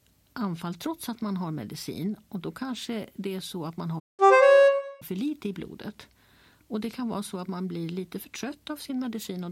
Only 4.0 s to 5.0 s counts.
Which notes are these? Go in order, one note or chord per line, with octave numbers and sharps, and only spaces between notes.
G4
C5
C#5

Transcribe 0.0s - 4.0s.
anfall trots att man har medicin och då kanske det är så att man har